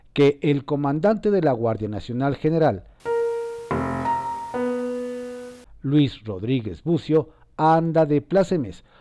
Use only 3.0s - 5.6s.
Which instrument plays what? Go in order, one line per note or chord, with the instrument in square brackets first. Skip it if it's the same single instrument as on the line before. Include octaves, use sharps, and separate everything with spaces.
[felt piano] A#4
F1
A#5
B3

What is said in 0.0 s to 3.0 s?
que el comandante de la Guardia Nacional General,